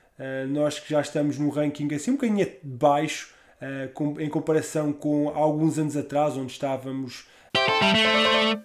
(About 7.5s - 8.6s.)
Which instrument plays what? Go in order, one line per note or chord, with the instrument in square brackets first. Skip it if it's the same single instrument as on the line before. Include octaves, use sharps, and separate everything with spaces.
[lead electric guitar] G4 [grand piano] C5 E5
[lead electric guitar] A4 [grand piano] G5 C6
[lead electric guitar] G3 [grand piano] E5 A5
[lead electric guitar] A3
[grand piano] C5 E5
D5
C5
D5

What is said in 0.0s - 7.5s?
Uh, nós que já estamos no ranking assim um bocadinho baixo uh, com, em comparação com alguns anos atrás, onde estávamos